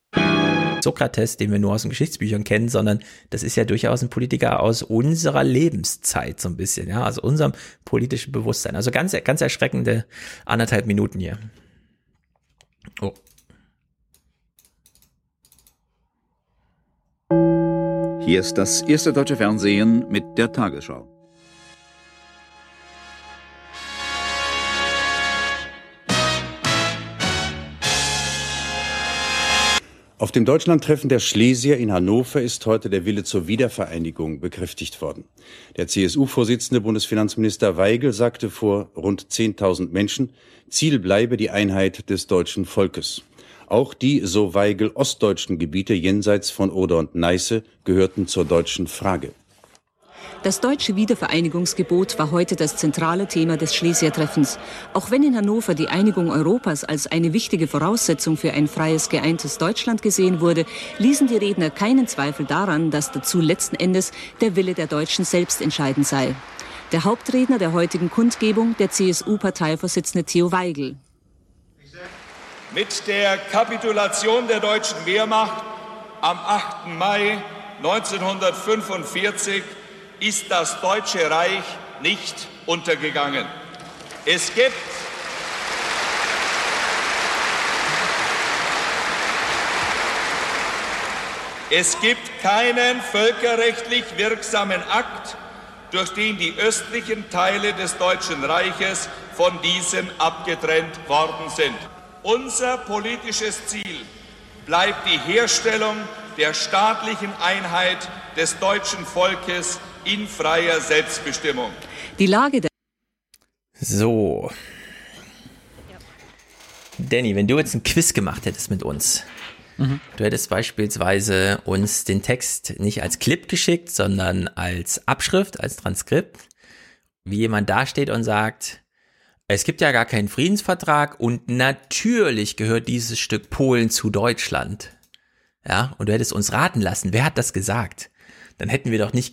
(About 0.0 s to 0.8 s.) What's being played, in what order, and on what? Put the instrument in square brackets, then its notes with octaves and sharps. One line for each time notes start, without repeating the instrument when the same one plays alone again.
[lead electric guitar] D2 [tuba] G2 [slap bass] E3 [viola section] G#5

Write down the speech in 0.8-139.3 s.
Sokrates, den wir nur aus den Geschichtsbüchern kennen, sondern das ist ja durchaus ein Politiker aus unserer Lebenszeit so ein bisschen, ja, aus unserem politischen Bewusstsein. Also ganz, ganz erschreckende anderthalb Minuten hier. Oh. Hier ist das erste deutsche Fernsehen mit der Tagesschau. Auf dem Deutschlandtreffen der Schlesier in Hannover ist heute der Wille zur Wiedervereinigung bekräftigt worden. Der CSU-Vorsitzende Bundesfinanzminister Weigel sagte vor rund 10.000 Menschen, Ziel bleibe die Einheit des deutschen Volkes. Auch die, so Weigel, ostdeutschen Gebiete jenseits von Oder und Neiße gehörten zur deutschen Frage. Das deutsche Wiedervereinigungsgebot war heute das zentrale Thema des Schlesiertreffens. Auch wenn in Hannover die Einigung Europas als eine wichtige Voraussetzung für ein freies, geeintes Deutschland gesehen wurde, ließen die Redner keinen Zweifel daran, dass dazu letzten Endes der Wille der Deutschen selbst entscheidend sei. Der Hauptredner der heutigen Kundgebung, der CSU-Parteivorsitzende Theo Weigel. Mit der Kapitulation der deutschen Wehrmacht am 8. Mai 1945 ist das Deutsche Reich nicht untergegangen. Es gibt Es gibt keinen völkerrechtlich wirksamen Akt, durch den die östlichen Teile des Deutschen Reiches von diesem abgetrennt worden sind. Unser politisches Ziel bleibt die Herstellung der staatlichen Einheit des deutschen Volkes in freier Selbstbestimmung. Die Lage der So. Danny, wenn du jetzt ein Quiz gemacht hättest mit uns, mhm. du hättest beispielsweise uns den Text nicht als Clip geschickt, sondern als Abschrift, als Transkript, wie jemand dasteht und sagt, es gibt ja gar keinen Friedensvertrag und natürlich gehört dieses Stück Polen zu Deutschland. Ja, und du hättest uns raten lassen, wer hat das gesagt? Dann hätten wir doch nicht